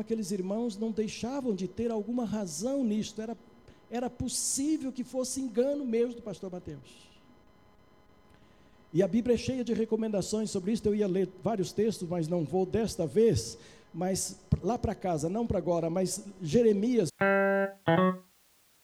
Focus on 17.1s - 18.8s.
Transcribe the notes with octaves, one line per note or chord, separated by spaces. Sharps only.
G3
E3
F#3